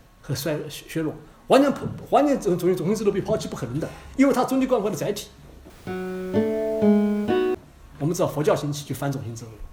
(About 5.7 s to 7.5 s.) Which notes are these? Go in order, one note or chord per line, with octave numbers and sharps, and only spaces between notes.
F#3
A3 D4
G#3
B3 D#4 F#4 B4